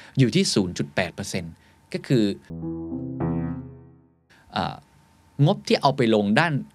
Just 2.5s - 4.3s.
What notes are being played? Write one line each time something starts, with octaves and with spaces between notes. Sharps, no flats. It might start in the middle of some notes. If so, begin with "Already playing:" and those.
Already playing: E2
E3
C3
E2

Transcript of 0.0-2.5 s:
อยู่ที่ 0.8%ก็คือ